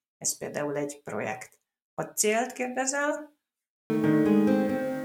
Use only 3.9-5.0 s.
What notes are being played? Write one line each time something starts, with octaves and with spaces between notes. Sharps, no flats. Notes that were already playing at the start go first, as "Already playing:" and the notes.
Already playing: D#3 A3
D#3 D4
G#3
C4
C4